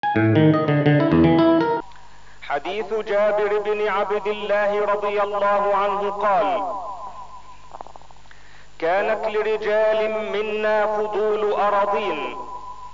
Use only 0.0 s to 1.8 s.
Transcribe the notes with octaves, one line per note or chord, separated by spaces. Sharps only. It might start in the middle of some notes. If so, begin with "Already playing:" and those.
G#5
A2
D#3
D#5
D3
D3
E4
E2
E3
E4
A#4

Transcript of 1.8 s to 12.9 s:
حديث جابر بن عبد الله رضي الله عنه قال كانت لرجال منا فضول أراضين